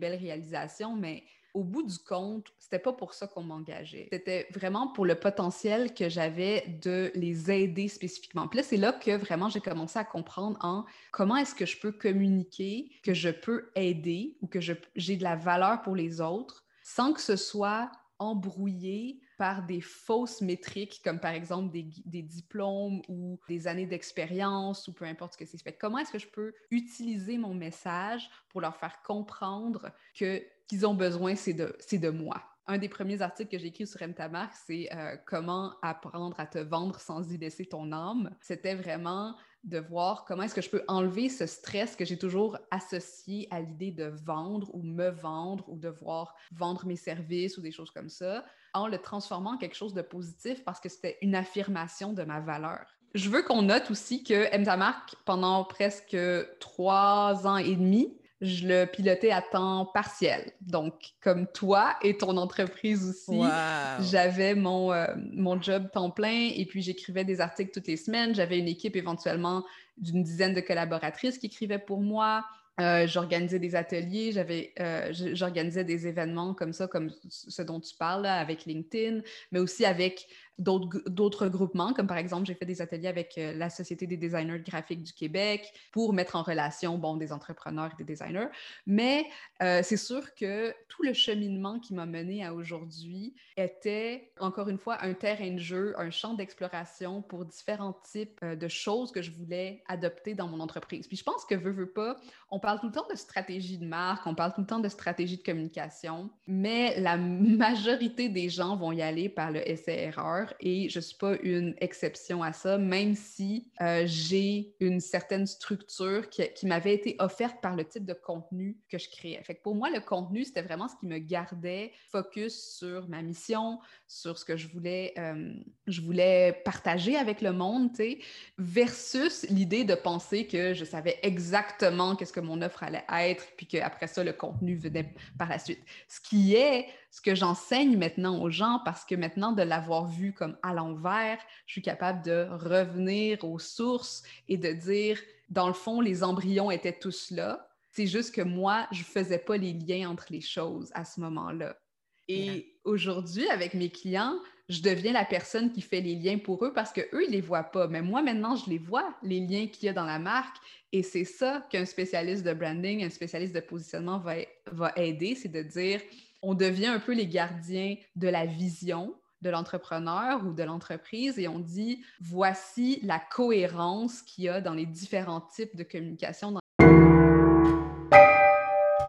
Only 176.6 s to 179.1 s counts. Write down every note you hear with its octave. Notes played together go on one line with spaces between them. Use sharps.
D2 E3 F#4 A#4 C7
D5 G5 D#6 B6 C7 D7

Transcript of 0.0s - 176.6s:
belles réalisations, mais au bout du compte, c'était pas pour ça qu'on m'engageait. C'était vraiment pour le potentiel que j'avais de les aider spécifiquement. Puis là, c'est là que vraiment j'ai commencé à comprendre en comment est-ce que je peux communiquer, que je peux aider ou que j'ai de la valeur pour les autres sans que ce soit embrouillé par des fausses métriques, comme par exemple des, des diplômes ou des années d'expérience ou peu importe ce que c'est. Comment est-ce que je peux utiliser mon message pour leur faire comprendre que qu'ils ont besoin, c'est de, de moi. Un des premiers articles que j'ai écrit sur Mtamark, c'est euh, comment apprendre à te vendre sans y laisser ton âme. C'était vraiment de voir comment est-ce que je peux enlever ce stress que j'ai toujours associé à l'idée de vendre ou me vendre ou devoir vendre mes services ou des choses comme ça, en le transformant en quelque chose de positif parce que c'était une affirmation de ma valeur. Je veux qu'on note aussi que Mtamark, pendant presque trois ans et demi, je le pilotais à temps partiel. Donc, comme toi et ton entreprise aussi, j'avais mon, euh, mon job temps plein et puis j'écrivais des articles toutes les semaines. J'avais une équipe éventuellement d'une dizaine de collaboratrices qui écrivaient pour moi. Euh, j'organisais des ateliers, j'avais, euh, j'organisais des événements comme ça, comme ce dont tu parles avec LinkedIn, mais aussi avec d'autres groupements, comme par exemple, j'ai fait des ateliers avec euh, la Société des designers graphiques du Québec pour mettre en relation, bon, des entrepreneurs et des designers. Mais euh, c'est sûr que tout le cheminement qui m'a mené à aujourd'hui était, encore une fois, un terrain de jeu, un champ d'exploration pour différents types euh, de choses que je voulais adopter dans mon entreprise. Puis je pense que, veut, veut pas, on parle tout le temps de stratégie de marque, on parle tout le temps de stratégie de communication, mais la majorité des gens vont y aller par le essai-erreur et je ne suis pas une exception à ça, même si euh, j'ai une certaine structure qui, m'avait été offerte par le type de contenu que je créais. Fait que pour moi, le contenu, c'était vraiment ce qui me gardait focus sur ma mission, sur ce que je voulais, euh, je voulais partager avec le monde, versus l'idée de penser que je savais exactement qu'est-ce que mon offre allait être, puis qu'après ça, le contenu venait par la suite. Ce qui est ce que j'enseigne maintenant aux gens, parce que maintenant, de l'avoir vu comme à l'envers, je suis capable de revenir aux sources et de dire, dans le fond, les embryons étaient tous là. C'est juste que moi, je ne faisais pas les liens entre les choses à ce moment-là. Et aujourd'hui, avec mes clients, je deviens la personne qui fait les liens pour eux parce qu'eux, ils ne les voient pas. Mais moi, maintenant, je les vois, les liens qu'il y a dans la marque. Et c'est ça qu'un spécialiste de branding, un spécialiste de positionnement va, va aider, c'est de dire, on devient un peu les gardiens de la vision de l'entrepreneur ou de l'entreprise et on dit voici la cohérence qu'il y a dans les différents types de communication, dans